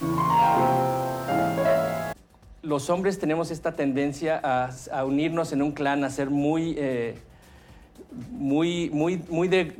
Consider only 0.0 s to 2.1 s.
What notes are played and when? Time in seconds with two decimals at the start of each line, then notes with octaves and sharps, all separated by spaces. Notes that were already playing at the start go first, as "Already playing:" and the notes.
Already playing: E2 C#3 E3 C#6
0.18 C6
0.30 A#5
0.38 F5
0.43 G5
0.55 C3 F3 C4
1.28 G#2 E3 G#3 C#4 F5
1.57 C#5
1.65 E5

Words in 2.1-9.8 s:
los hombres tenemos esta tendencia a, unirnos en un clan, a ser muy, eh, muy, muy, muy de,